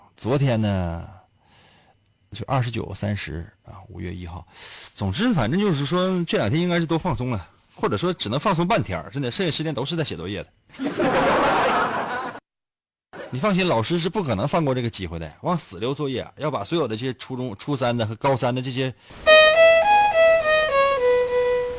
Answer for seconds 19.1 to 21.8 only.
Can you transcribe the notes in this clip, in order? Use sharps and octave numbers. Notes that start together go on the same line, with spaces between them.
D#5
E5
G#5
E5
D#5
C#5
B4
B4